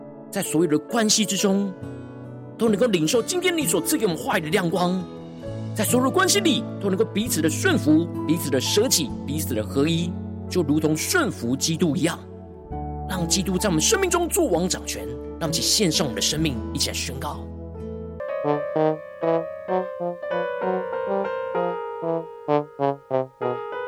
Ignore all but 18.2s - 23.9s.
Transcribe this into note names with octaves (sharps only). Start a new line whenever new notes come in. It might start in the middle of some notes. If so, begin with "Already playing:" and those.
Already playing: C5 D5
C#5 D#5
D3
C5 D5
D#3
E3 C#5 D#5
F#3 C5 D5
F3
D5
F3 B4 C#5
F#3 A#4 C5
A#4 C5
G3
A#4 C5
F3 G#4 A#4
E3
D3
C#3
C3
B2 G#4 A#4
B4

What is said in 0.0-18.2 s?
在所有的关系之中。都能够领受今天你所赐给我们话语的亮光，在所有关系里都能够彼此的顺服、彼此的舍己、彼此的合一，就如同顺服基督一样，让基督在我们生命中作王掌权。让我们一起献上我们的生命，一起来宣告：